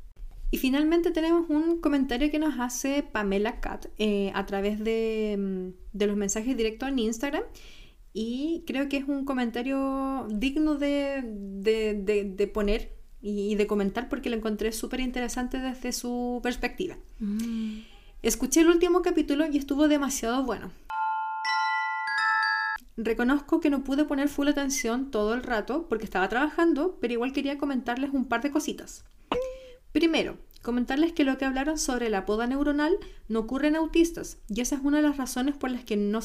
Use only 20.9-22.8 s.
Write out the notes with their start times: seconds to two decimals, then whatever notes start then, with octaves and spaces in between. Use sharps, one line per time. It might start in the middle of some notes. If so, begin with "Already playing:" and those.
Already playing: A5 C6 F6
21.45 A5 C6 F6 B6
22.07 G#6
22.18 A5 E6 A6
22.43 G#6